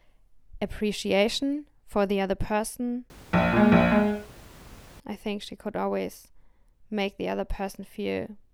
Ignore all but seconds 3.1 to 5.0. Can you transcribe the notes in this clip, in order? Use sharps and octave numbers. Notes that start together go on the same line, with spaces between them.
A#1
A#2 G#3
A#1
G#3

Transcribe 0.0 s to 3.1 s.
appreciation for the other person.